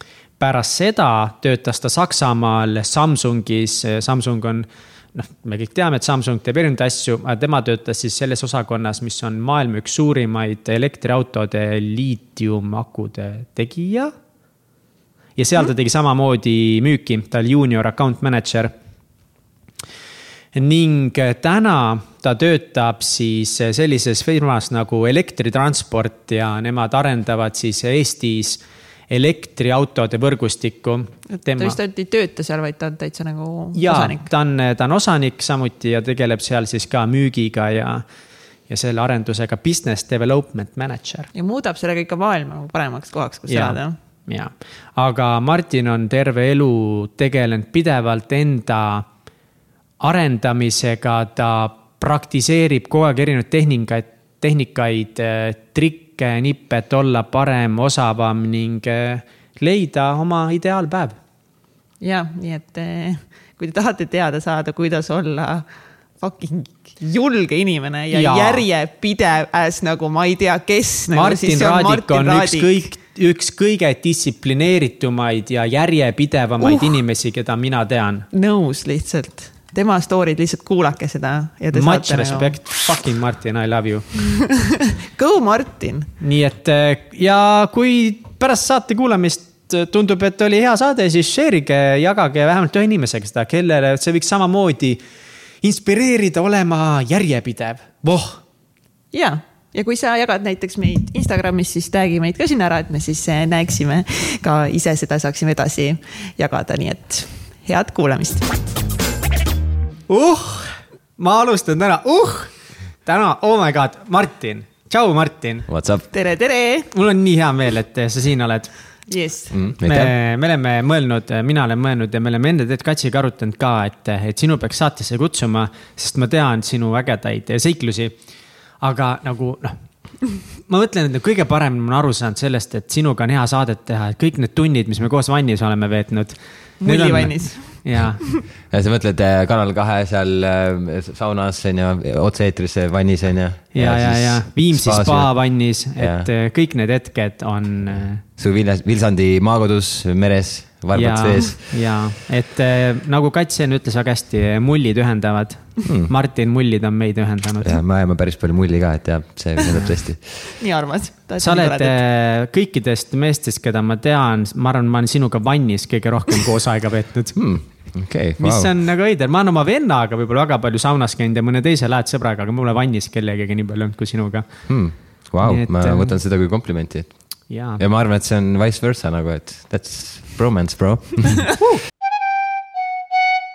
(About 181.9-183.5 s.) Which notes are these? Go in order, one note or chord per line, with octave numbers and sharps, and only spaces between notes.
G5
G#5
G5
F#5
F#5